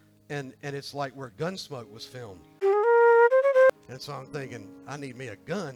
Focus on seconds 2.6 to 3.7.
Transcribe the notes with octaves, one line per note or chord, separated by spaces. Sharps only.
G4
G#4
A#4
C5
C#5
C5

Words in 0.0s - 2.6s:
and, and it's like where Gunsmoke was filmed.